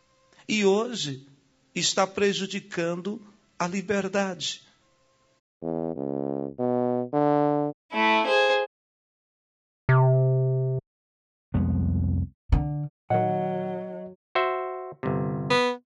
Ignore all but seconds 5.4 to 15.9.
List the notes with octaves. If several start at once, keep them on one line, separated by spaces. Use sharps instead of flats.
E2
C#2
B2
D3
A3 E4
G#4 C5
C3
C2 F2 G#3 B3
D3
A#2 D#3 F#3 D#5 F#5
F#4 C5 E5
G1 C3
B3